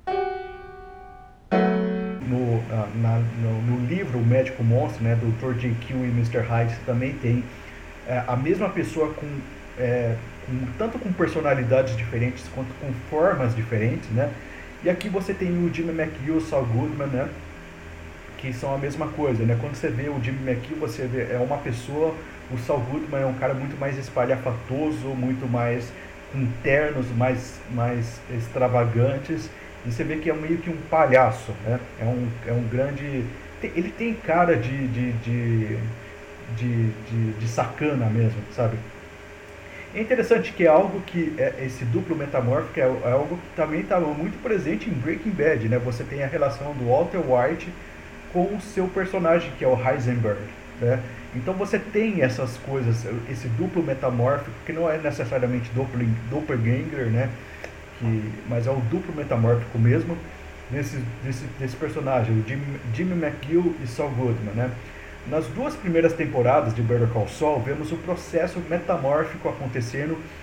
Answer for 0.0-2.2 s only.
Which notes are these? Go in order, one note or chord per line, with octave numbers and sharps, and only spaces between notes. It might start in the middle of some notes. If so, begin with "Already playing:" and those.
F#4 G4
F#3 A3 B3